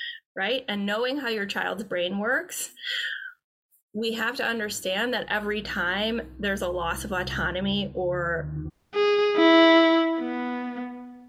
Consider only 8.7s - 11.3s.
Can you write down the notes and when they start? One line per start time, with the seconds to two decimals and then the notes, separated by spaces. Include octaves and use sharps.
8.95 G#4
9.37 E4
10.20 B3